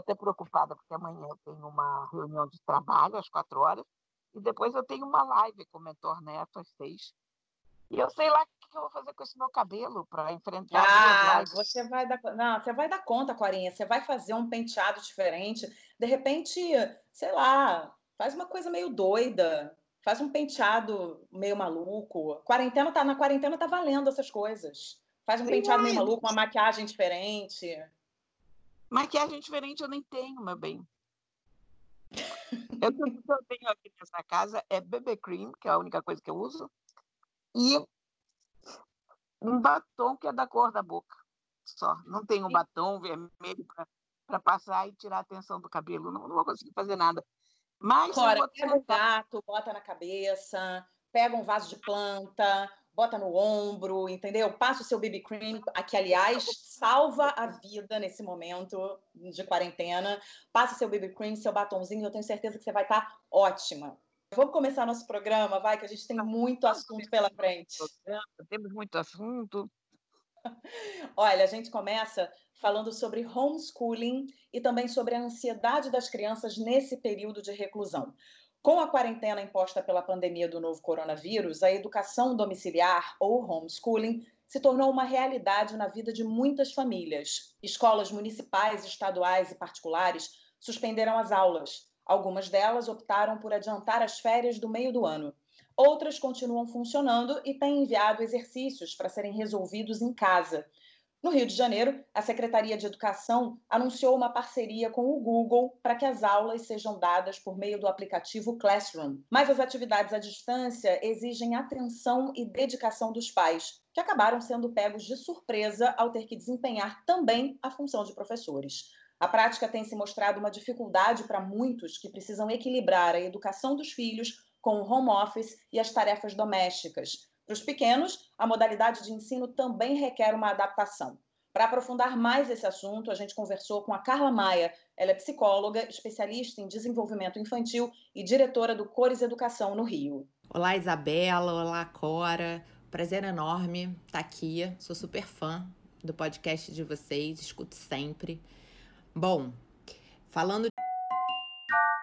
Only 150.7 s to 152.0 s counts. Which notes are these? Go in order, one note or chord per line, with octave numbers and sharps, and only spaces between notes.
F#5
F#5 C6
F7
F5 A5 D6 F#6 G6 A#6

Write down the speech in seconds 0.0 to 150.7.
até preocupada porque amanhã eu tenho uma reunião de trabalho às quatro horas e depois eu tenho uma live com o mentor Neto às seis. E eu sei lá o que eu vou fazer com esse meu cabelo para enfrentar. Ah, você vai dar, não, você vai dar conta, Corinha. Você vai fazer um penteado diferente. De repente, sei lá, faz uma coisa meio doida. Faz um penteado meio maluco. Quarentena tá na quarentena tá valendo essas coisas. Faz um Sim, penteado meio maluco, uma maquiagem diferente. Maquiagem diferente eu nem tenho, meu bem. eu, eu tenho aqui nessa casa é BB Cream, que é a única coisa que eu uso e um batom que é da cor da boca só. Não tem um batom vermelho para passar e tirar a atenção do cabelo. Não, não vou conseguir fazer nada. Mas Cora, pega um gato, bota na cabeça, pega um vaso de planta, bota no ombro, entendeu? Passa o seu BB cream, que aliás salva a vida nesse momento de quarentena. Passa o seu BB cream, seu batomzinho, eu tenho certeza que você vai estar ótima. Vamos começar nosso programa, vai, que a gente tem muito assunto pela frente. Temos muito assunto. Olha, a gente começa falando sobre homeschooling e também sobre a ansiedade das crianças nesse período de reclusão. Com a quarentena imposta pela pandemia do novo coronavírus, a educação domiciliar ou homeschooling se tornou uma realidade na vida de muitas famílias. Escolas municipais, estaduais e particulares suspenderam as aulas Algumas delas optaram por adiantar as férias do meio do ano. Outras continuam funcionando e têm enviado exercícios para serem resolvidos em casa. No Rio de Janeiro, a Secretaria de Educação anunciou uma parceria com o Google para que as aulas sejam dadas por meio do aplicativo Classroom. Mas as atividades à distância exigem atenção e dedicação dos pais, que acabaram sendo pegos de surpresa ao ter que desempenhar também a função de professores. A prática tem se mostrado uma dificuldade para muitos que precisam equilibrar a educação dos filhos com o home office e as tarefas domésticas. Para os pequenos, a modalidade de ensino também requer uma adaptação. Para aprofundar mais esse assunto, a gente conversou com a Carla Maia. Ela é psicóloga, especialista em desenvolvimento infantil e diretora do Cores Educação no Rio. Olá, Isabela. Olá, Cora. Prazer enorme estar aqui. Sou super fã do podcast de vocês, escuto sempre. Bom, Falando